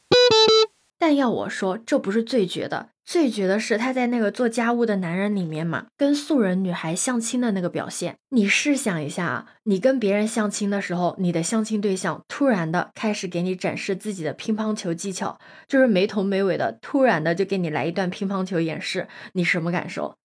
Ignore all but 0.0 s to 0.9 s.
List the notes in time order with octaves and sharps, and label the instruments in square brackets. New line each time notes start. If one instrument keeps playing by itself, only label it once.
[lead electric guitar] B4
A4
A4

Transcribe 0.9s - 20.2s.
但要我说，这不是最绝的。最绝的是他在那个做家务的男人里面嘛，跟素人女孩相亲的那个表现。你试想一下啊，你跟别人相亲的时候，你的相亲对象突然的开始给你展示自己的乒乓球技巧，就是没头没尾的，突然的就给你来一段乒乓球演示，你什么感受？